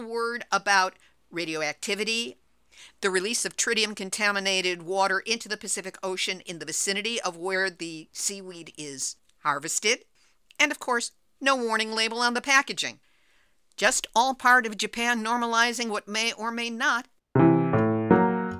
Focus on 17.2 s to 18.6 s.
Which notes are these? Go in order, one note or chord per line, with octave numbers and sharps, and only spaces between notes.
C3 E3
A2
F#3 A#3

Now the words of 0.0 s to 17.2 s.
word about radioactivity, the release of tritium contaminated water into the Pacific Ocean in the vicinity of where the seaweed is harvested, and of course, no warning label on the packaging. Just all part of Japan normalizing what may or may not